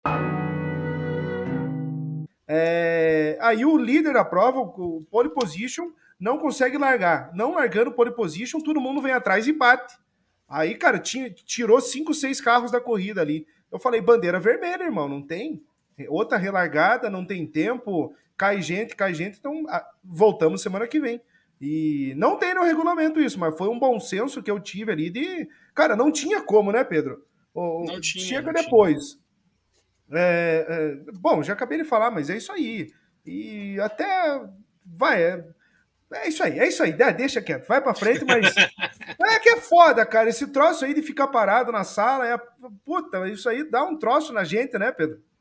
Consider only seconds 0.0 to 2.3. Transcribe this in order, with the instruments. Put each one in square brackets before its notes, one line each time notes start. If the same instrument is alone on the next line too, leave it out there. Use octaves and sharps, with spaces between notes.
[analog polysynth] F#2 B2 F#3 [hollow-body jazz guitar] D3 D#3 D4 [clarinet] B4 [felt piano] D#6
[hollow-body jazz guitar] C3 D#3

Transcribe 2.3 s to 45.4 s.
É, aí o líder da prova, o o pole position, não consegue largar. Não largando pole position, todo mundo vem atrás e bate. Aí, cara, tirou cinco, seis carros da corrida ali. Eu falei, bandeira vermelha, irmão, não tem. Outra relargada, não tem tempo, cai gente, cai gente, então ah, voltamos semana que vem. E não tem no regulamento isso, mas foi um bom senso que eu tive ali de. Cara, não tinha como, né, Pedro? O- Não tinha, Chega não depois. É, é, bom, já acabei de falar, mas é isso aí. E até. Vai, é, é isso aí, é isso aí. É, deixa quieto, vai pra frente, mas. é que é foda, cara. Esse troço aí de ficar parado na sala, é. Puta, isso aí dá um troço na gente, né, Pedro?